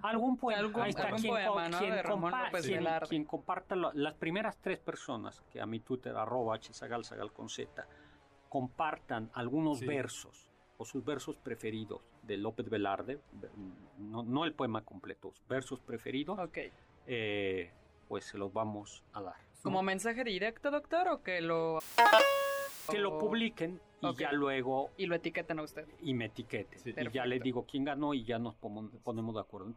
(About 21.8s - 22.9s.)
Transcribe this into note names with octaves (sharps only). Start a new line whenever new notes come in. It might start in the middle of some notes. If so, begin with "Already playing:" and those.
A#3
G#4
A3
C#5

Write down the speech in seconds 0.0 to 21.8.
Algún poema. Algún- Ahí está. algún quien, poema, co- ¿no? quien de Ramón compa- López quien- Velarde. quien comparta lo- las primeras tres personas que a mi Twitter, arroba hsagal, sagal con z, compartan algunos Sí. versos o sus versos preferidos de López Velarde, no, no el poema completo, versos preferidos, Ok. eh, pues se los vamos a dar. ¿no? ¿Como mensaje directo, doctor, o que lo...